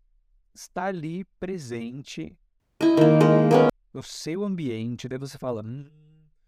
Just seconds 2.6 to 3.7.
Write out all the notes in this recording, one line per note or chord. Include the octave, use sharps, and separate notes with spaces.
E4 D#5
D#3 A#3
G#3 A#3
A#3 B3 C#4